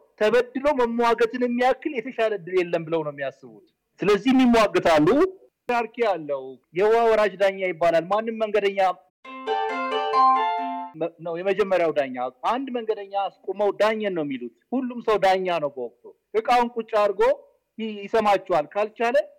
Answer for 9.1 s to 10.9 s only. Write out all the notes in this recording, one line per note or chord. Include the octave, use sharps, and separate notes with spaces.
C4
A4 D5 G5
C4 C5 F5
A4 D5 G5
C4 G5 C6
A4 F5 A5
C4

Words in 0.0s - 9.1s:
ተበድሎ መሟገትን የሚያክል የተሻለ እድል የለም ብለው ነው የሚያስቡት። ስለዚህም ይሟገታሉ። ሂራርኪ አለው። የውሃ ወራጅ ዳኛ ይባላል። ማንም መንገደኛ